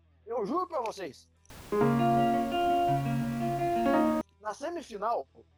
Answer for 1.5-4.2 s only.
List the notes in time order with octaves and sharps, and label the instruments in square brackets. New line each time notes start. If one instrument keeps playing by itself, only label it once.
[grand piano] G#3
[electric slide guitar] C#3 [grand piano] A#3
[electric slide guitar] F4
C#4
C#4
F4
C#4
C#3
A#3
C#3
F4
F4
A#3
[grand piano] C#4
[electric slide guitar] A#3 [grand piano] D#4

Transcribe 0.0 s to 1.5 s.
Eu juro pra vocês,